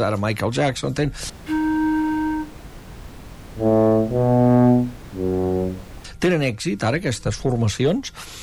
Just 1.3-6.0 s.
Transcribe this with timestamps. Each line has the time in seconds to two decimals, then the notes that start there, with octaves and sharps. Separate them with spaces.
1.47 D#4
3.59 A2
4.10 B2
5.15 F#2